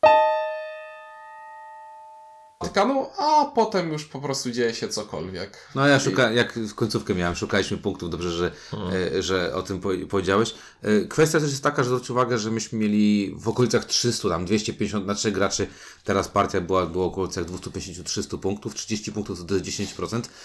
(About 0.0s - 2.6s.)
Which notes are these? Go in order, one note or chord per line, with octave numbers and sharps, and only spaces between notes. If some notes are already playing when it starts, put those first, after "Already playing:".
D#5 A5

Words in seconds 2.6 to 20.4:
Watykanu, a potem już po prostu dzieje się cokolwiek. No ja szuka, jak w końcówkę miałem, szukaliśmy punktów, dobrze, że, e, że o tym po, powiedziałeś. E, kwestia też jest taka, że zwróć uwagę, że myśmy mieli w okolicach 300, tam 250 na 3 graczy, teraz partia była, była w okolicach 250-300 punktów, 30 punktów to jest 10%,